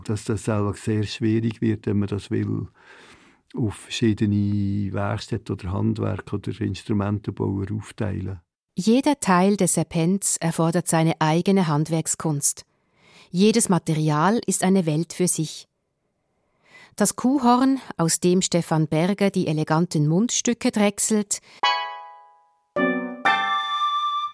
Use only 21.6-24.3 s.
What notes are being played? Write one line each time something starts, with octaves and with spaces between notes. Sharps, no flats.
G#5 B5 C#6
F#3 B3 C4 D5
G5 A5 D6 E6 A6 C7